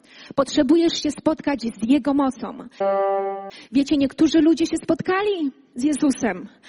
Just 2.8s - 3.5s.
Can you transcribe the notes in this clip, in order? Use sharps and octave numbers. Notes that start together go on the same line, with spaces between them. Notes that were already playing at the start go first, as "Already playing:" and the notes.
Already playing: G3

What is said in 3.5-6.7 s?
Wiecie, niektórzy ludzie się spotkali z Jezusem,